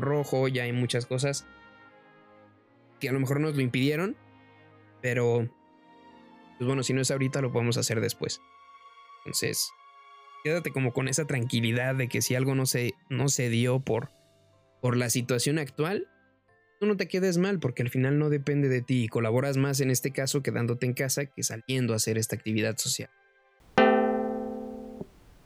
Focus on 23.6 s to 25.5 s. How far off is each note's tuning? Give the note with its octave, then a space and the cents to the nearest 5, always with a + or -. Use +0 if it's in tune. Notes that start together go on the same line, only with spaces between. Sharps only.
A3 +0 C4 -45 G4 +0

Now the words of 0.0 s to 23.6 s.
rojo, ya hay muchas cosas que a lo mejor nos lo impidieron, pero pues bueno, si no es ahorita, lo podemos hacer después. Entonces, quédate como con esa tranquilidad de que si algo no se, no se dio por, por la situación actual, tú no te quedes mal porque al final no depende de ti y colaboras más en este caso quedándote en casa que saliendo a hacer esta actividad social.